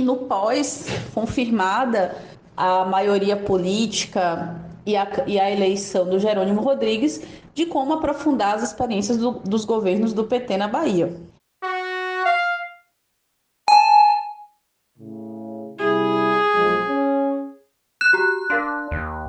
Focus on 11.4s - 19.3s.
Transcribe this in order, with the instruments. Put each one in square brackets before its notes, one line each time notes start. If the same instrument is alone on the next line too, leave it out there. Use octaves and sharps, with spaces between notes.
[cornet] F#4
F5
[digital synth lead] G#5 [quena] A5
[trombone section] A2 C#3
[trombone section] C3 G3 E4 [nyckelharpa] G#4
[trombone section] B1 F3 G#3
C#4
[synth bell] F#6 [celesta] E7
[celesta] F#4 G4 A#5
[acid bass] D4 [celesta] A#4 F5 C6
[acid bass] D#2